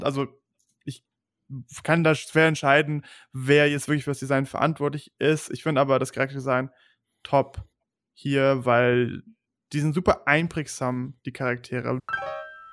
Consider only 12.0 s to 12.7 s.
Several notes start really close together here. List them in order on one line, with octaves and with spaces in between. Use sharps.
E6 G6 G5 C#5 D#5